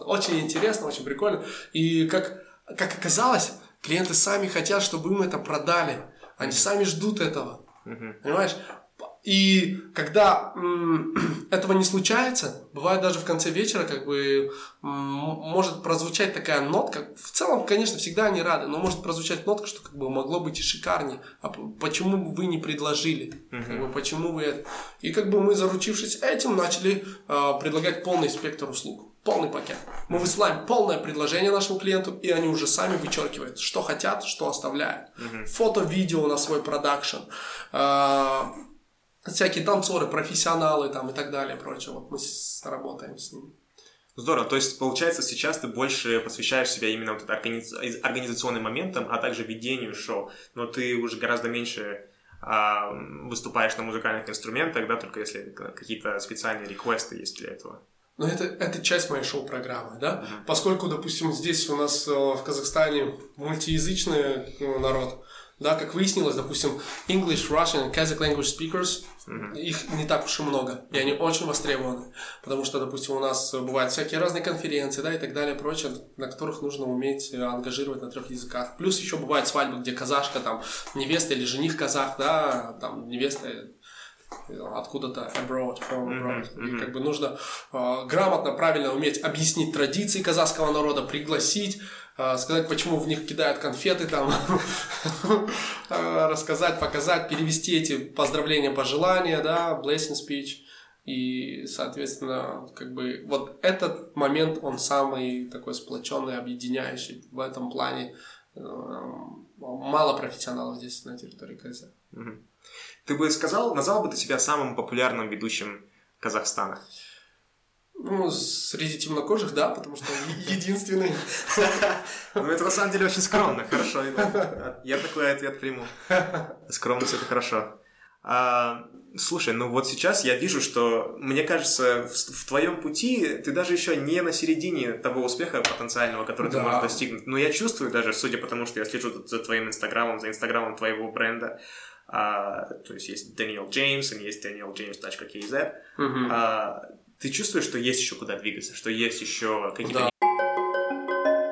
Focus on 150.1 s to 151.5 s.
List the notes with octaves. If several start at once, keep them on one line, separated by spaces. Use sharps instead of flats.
F#4 G#5
C#5
F#4
C#5
C#4
F#4 C#5
C#4 D#5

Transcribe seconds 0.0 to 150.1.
Очень интересно, очень прикольно. И как, как оказалось, Клиенты сами хотят, чтобы им это продали. Они сами ждут этого. Понимаешь? И когда этого не случается, бывает даже в конце вечера, как бы может прозвучать такая нотка. В целом, конечно, всегда они рады, но может прозвучать нотка, что как бы могло быть и шикарнее. А почему вы не предложили? Uh-huh. Как бы, почему вы это? И как бы мы, заручившись этим, начали э, предлагать полный спектр услуг полный пакет. Мы высылаем полное предложение нашему клиенту, и они уже сами вычеркивают, что хотят, что оставляют. Uh-huh. Фото, видео на свой продакшн. А, всякие танцоры, профессионалы там и так далее, прочее. Вот мы с, работаем с ними. Здорово. То есть, получается, сейчас ты больше посвящаешь себя именно вот организационным моментам, а также ведению шоу. Но ты уже гораздо меньше а, выступаешь на музыкальных инструментах, да, только если какие-то специальные реквесты есть для этого. Но это, это часть моей шоу-программы, да? Uh-huh. Поскольку, допустим, здесь у нас э, в Казахстане мультиязычный э, народ, Да, как выяснилось, допустим, English, Russian Kazakh language speakers, mm-hmm. их не так уж и много, и они очень востребованы, потому что, допустим, у нас бывают всякие разные конференции, да, и так далее, прочее, на которых нужно уметь э, ангажировать на трех языках. Плюс еще бывают свадьбы, где казашка, там, невеста или жених казах, да, там, невеста откуда-то abroad, from abroad. Mm-hmm. И как бы нужно э, грамотно, правильно уметь объяснить традиции казахского народа, пригласить, э, сказать, почему в них кидают конфеты, там, э, рассказать, показать, перевести эти поздравления, пожелания, да, blessing speech. И, соответственно, как бы вот этот момент, он самый такой сплоченный, объединяющий в этом плане. Мало профессионалов здесь на территории КЗ. Ты бы сказал, назвал бы ты себя самым популярным ведущим Казахстана? Ну, среди темнокожих, да, потому что единственный. Ну, это на самом деле очень скромно, хорошо. Я такой ответ приму. Скромность– это хорошо. А, слушай, ну вот сейчас я вижу, что, мне кажется, в, в твоем пути ты даже еще не на середине того успеха потенциального, который да. ты можешь достигнуть. Но я чувствую даже, судя по тому, что я слежу за твоим инстаграмом, за инстаграмом твоего бренда, а, то есть есть Daniel James и есть danieljames.kz. Угу. А, ты чувствуешь, что есть еще куда двигаться, что есть еще какие-то да.